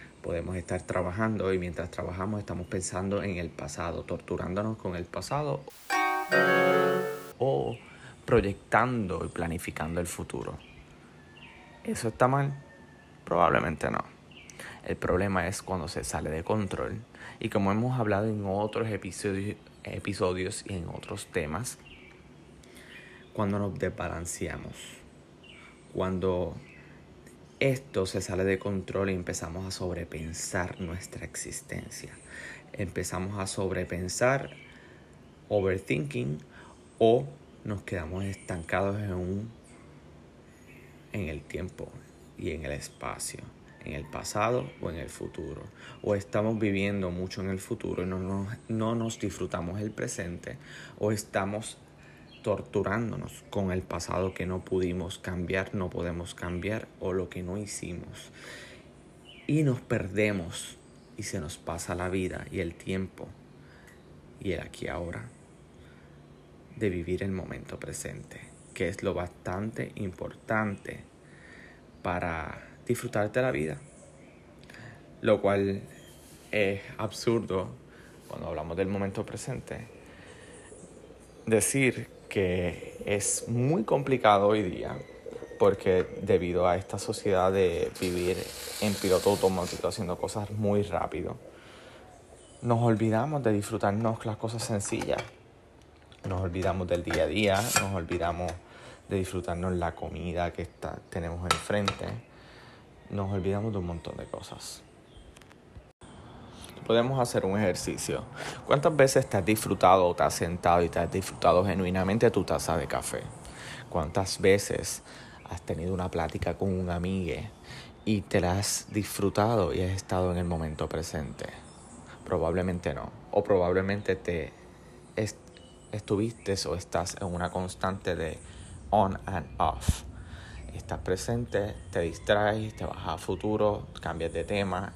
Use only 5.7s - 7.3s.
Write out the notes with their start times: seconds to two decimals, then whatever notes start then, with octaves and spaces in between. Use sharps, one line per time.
5.90 D#4 F#4 G5
6.32 C#3 F3 F#3 B3 D#5 F5 G6
6.47 C#5
6.72 A4